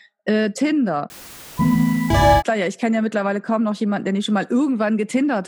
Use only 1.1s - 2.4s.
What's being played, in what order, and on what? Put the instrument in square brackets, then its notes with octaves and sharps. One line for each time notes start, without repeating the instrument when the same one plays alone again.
[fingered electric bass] E3 A3 B3 [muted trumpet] B5
[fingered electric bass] F#1 C#2 G#2 [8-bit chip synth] E4 D5 [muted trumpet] G#5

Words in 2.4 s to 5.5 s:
Klar, ja, ich kenne ja mittlerweile kaum noch jemanden, der nicht schon mal irgendwann getindert